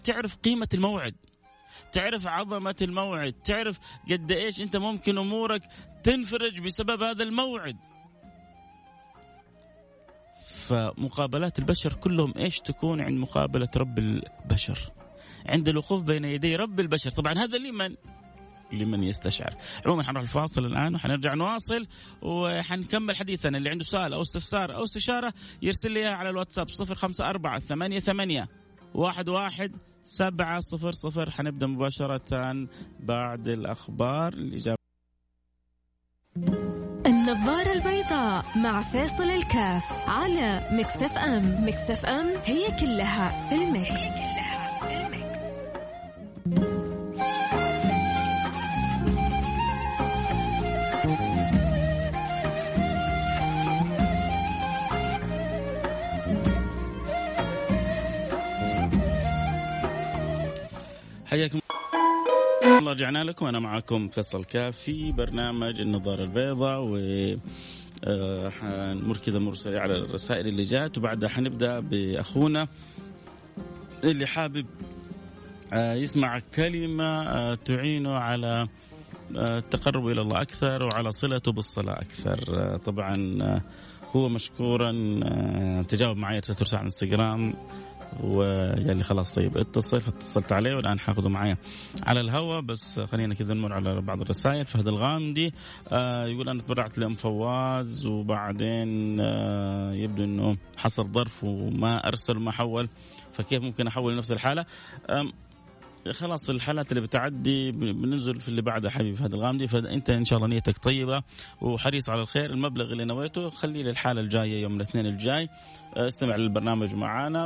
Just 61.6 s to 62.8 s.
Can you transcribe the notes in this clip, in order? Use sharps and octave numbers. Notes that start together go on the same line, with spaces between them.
C#6
E4 G#5 B5
B4 C5 D#5
C#3 A3 B3 B4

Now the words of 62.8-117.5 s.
الله رجعنا لكم. أنا معكم فيصل كاف في برنامج النظارة البيضاء و آه، حنمر كذا مرسل على الرسائل اللي جات. وبعدها حنبدأ بأخونا اللي حابب آه، يسمع كلمة آه، تعينه على التقرب إلى الله أكثر وعلى صلته بالصلاة أكثر. طبعا هو مشكورا تجاوب معي على الانستغرام. وقال لي خلاص طيب اتصل فاتصلت عليه والآن حاخذه معي على الهواء. بس خلينا كذا نمر على بعض الرسائل. فهد الغامدي آه يقول أنا تبرعت لأم فواز وبعدين آه يبدو إنه حصل ظرف وما أرسل وما حول فكيف ممكن أحول لنفس الحالة؟ خلاص الحالات اللي بتعدي بننزل في اللي بعدها حبيبي فهد الغامدي فانت إن شاء الله نيتك طيبة وحريص على الخير المبلغ اللي نويته خليه للحالة الجاية يوم الاثنين الجاي. استمع للبرنامج معنا